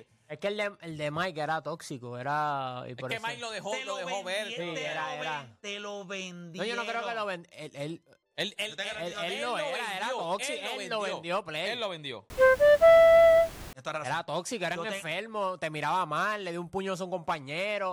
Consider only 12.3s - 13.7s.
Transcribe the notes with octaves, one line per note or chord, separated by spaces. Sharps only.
C5
D5
E5